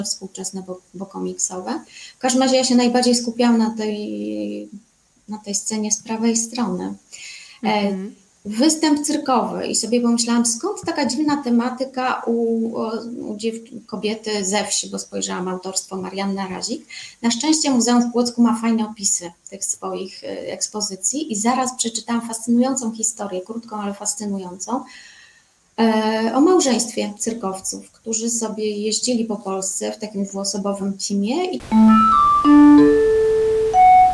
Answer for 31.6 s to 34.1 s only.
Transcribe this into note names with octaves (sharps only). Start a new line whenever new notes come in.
A3
E6
D6
D4
A4
F#5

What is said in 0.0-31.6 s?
współczesne, bo, bo komiksowe. W każdym razie ja się najbardziej skupiałam na tej, na tej scenie z prawej strony. E, mhm występ cyrkowy i sobie pomyślałam, skąd taka dziwna tematyka u, u kobiety ze wsi, bo spojrzałam autorstwo Marianna Razik. Na szczęście Muzeum w Płocku ma fajne opisy tych swoich y, ekspozycji i zaraz przeczytałam fascynującą historię, krótką, ale fascynującą, e, o małżeństwie cyrkowców, którzy sobie jeździli po Polsce w takim dwuosobowym teamie i